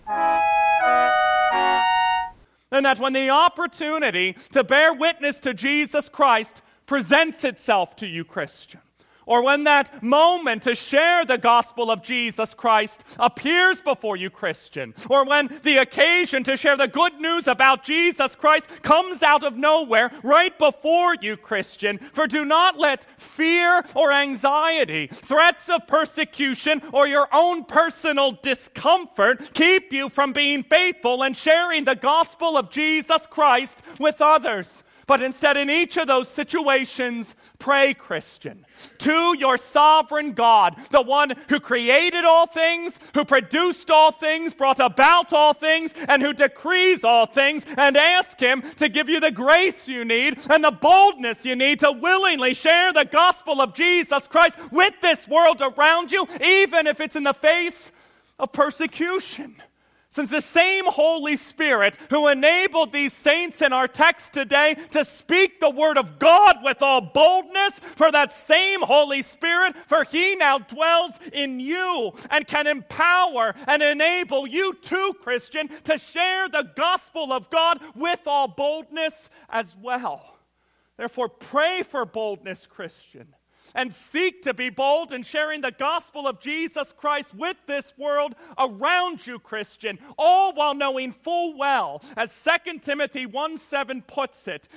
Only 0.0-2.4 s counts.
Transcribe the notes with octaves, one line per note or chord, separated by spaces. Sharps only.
G#3 C#4 E4 E5 G#5
B3 E4 D#5 F#5
A#3 C#4 F#4 F#5 A#5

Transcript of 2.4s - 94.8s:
And that when the opportunity to bear witness to Jesus Christ presents itself to you, Christian, or when that moment to share the gospel of Jesus Christ appears before you, Christian, or when the occasion to share the good news about Jesus Christ comes out of nowhere right before you, Christian. For do not let fear or anxiety, threats of persecution, or your own personal discomfort keep you from being faithful and sharing the gospel of Jesus Christ with others. But instead, in each of those situations, pray, Christian, to your sovereign God, the one who created all things, who produced all things, brought about all things, and who decrees all things, and ask Him to give you the grace you need and the boldness you need to willingly share the gospel of Jesus Christ with this world around you, even if it's in the face of persecution. Since the same Holy Spirit who enabled these saints in our text today to speak the word of God with all boldness, for that same Holy Spirit, for he now dwells in you and can empower and enable you too, Christian, to share the gospel of God with all boldness as well. Therefore, pray for boldness, Christian and seek to be bold in sharing the gospel of Jesus Christ with this world around you, Christian, all while knowing full well, as 2 Timothy 1 7 puts it,